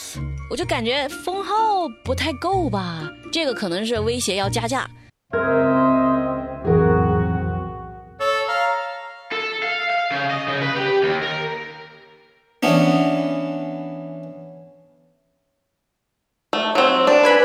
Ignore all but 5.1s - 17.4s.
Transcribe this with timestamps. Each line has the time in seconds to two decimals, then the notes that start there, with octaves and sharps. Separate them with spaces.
5.33 C#2 C4 A#4 C5 D#5 E5 F6 G#6
6.65 B1 F2 A2 E3 C4 F#4 G#4 A#4
8.20 A4 C#5
8.48 F5 A#5
9.32 A4
9.63 F5
9.90 F5
10.12 C#3
10.31 D#5
10.48 C#3
10.62 B4
10.76 G4
11.03 D#2
11.23 A#4
12.63 E3 B3 C#4 D4
16.53 A3
16.75 F#3 C4
17.07 D4
17.23 B4 G#5 B5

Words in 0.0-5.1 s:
我就感觉封号不太够吧？这个可能是威胁要加价。